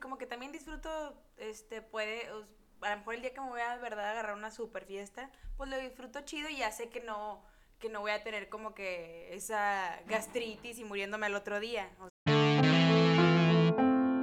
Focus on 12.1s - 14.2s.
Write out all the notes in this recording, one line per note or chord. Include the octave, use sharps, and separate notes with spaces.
D3 A3
D#3 C4
E3
A3
F4
A3
C4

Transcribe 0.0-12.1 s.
como que también disfruto, este, puede, a lo mejor el día que me voy a de verdad agarrar una super fiesta, pues lo disfruto chido y ya sé que no, que no voy a tener como que esa gastritis y muriéndome al otro día, o